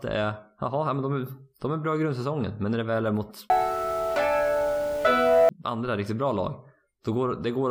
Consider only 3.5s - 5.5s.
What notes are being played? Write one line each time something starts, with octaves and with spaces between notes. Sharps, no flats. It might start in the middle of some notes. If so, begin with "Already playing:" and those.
Already playing: F#4 A4 E5 G#5
D4 A4 E5 G#5
B3 E4 B4 E5